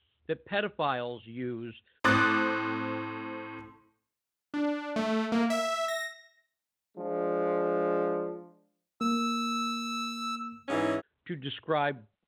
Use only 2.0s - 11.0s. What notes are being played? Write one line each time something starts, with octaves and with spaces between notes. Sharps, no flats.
A2 C4 D6 D#6 F#6 A6
D4
A3
A#3
E5
A#6
F3 G#3 D4
A#3 E6
G#2 E3 C#4